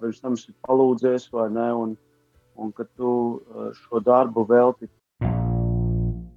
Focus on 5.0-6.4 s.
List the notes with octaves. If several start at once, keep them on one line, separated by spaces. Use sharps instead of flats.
A#1 A#2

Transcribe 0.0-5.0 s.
pirms tam esi palūdzies vai ne, un, un ka tu uh, šo darbu velti